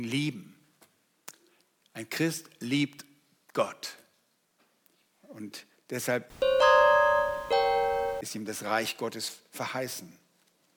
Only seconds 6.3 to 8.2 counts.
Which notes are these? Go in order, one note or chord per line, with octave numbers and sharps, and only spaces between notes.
C5 C#5
C#5 D5 A#5 C6 D#6 G#6
A#4 C#5 G5